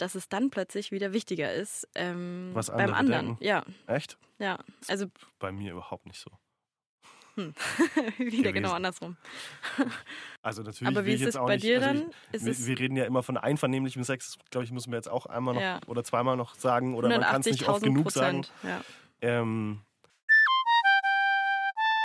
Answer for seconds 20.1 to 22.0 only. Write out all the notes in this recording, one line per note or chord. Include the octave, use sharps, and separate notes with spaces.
A6
C6
A#5
G5
G5
A5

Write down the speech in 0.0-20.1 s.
dass es dann plötzlich wieder wichtiger ist ähm, Was beim anderen. Denken. Ja. Echt? Ja. Also bei mir überhaupt nicht so. Hm. Wieder genau andersrum. also natürlich. Aber wie ist es bei nicht, dir also dann? Ich, wir, reden ja immer von einvernehmlichem Sex. Glaube ich, müssen wir jetzt auch einmal noch ja. oder zweimal noch sagen oder man kann es nicht oft genug sagen. Ja. Ähm,